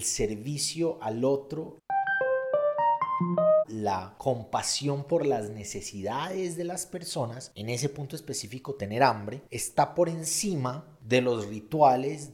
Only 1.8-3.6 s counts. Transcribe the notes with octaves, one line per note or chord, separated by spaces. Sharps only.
G5
G6
C5
D5
A#5
C6
F3
D#5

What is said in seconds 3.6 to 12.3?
la compasión por las necesidades de las personas, en ese punto específico tener hambre, está por encima de los rituales,